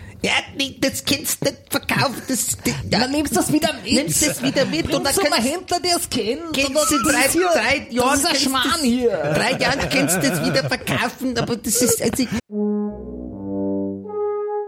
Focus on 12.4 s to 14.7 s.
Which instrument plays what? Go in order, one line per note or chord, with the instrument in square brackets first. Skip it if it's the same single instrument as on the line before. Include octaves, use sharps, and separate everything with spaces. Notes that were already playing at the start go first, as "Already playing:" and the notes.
[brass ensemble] G#3
B1
G2
G#4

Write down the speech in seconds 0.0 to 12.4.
Ja, nee, das kannst du nicht verkaufen. Das, das, dann nimmst du das wieder mit. Nimmst das wieder mit und dann kannst Händler, der es kennt. Kennst du drei, drei Jahren. Dieser Schmarrn hier. Drei Jahren kannst du das wieder verkaufen, aber das ist, also,